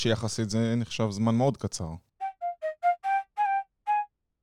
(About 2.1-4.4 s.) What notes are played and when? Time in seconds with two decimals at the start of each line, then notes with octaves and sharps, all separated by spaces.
2.20 G5
2.41 F5
2.62 D#5
2.83 F5
3.03 G5
3.37 G#5
3.45 G5
3.86 G#5